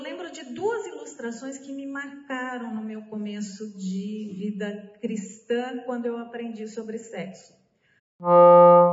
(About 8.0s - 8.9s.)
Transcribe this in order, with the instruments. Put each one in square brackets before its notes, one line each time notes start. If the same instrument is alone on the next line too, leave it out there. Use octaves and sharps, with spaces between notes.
[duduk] F3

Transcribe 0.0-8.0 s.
lembro de duas ilustrações que me marcaram no meu começo de vida cristã, quando eu aprendi sobre sexo.